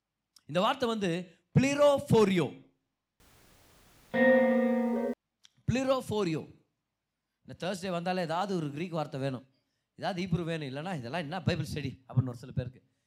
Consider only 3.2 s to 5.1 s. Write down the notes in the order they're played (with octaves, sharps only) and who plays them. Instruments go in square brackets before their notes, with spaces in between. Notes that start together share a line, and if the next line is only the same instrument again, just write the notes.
[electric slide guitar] A#3 B3 [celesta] C5 A#6
[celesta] G#4 C#5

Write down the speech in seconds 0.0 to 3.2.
இந்த வார்த்தை வந்து பிளிரோஃபோரியோ.